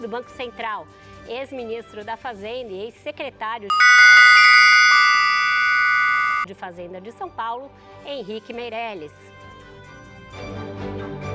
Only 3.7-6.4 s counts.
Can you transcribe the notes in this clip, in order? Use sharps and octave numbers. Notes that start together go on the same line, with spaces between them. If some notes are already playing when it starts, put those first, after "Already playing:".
Already playing: D#6
F#6 B6 C#7
F#6 C7
D#6 B6
C7
D#6 D7
B6 C#7
F#6 C7
F#6
D6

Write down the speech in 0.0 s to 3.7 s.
do Banco Central, ex-ministro da Fazenda e ex-secretário